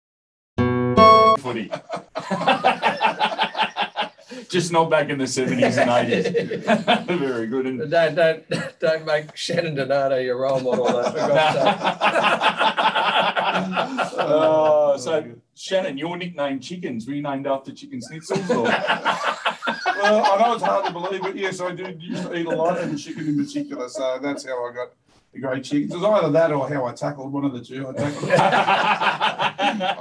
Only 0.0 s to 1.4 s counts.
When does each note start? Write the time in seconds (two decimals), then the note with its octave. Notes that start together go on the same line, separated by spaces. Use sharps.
0.58 B2
0.97 A3 C#6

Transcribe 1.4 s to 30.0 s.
footy. Just not back in the 70s and 80s. Very good. And Don't, don't, don't make Shannon Donato your role model, though, for God's sake. Oh. Uh, so, Shannon, your nickname Chickens, were you named after chicken schnitzels? Or? Well, I know it's hard to believe, but yes, I do used to eat a lot of chicken in particular. So that's how I got the great chickens. It was either that or how I tackled one of the two. I tackled. I'm